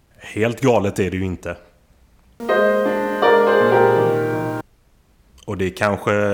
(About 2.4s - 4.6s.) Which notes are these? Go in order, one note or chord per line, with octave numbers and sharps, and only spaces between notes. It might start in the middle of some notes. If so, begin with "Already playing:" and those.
Already playing: A#3
G#3 C5 D#5
D4
G#3 A#4 D5
G#4 C5
A#2
G4 A#4
D#3
D#3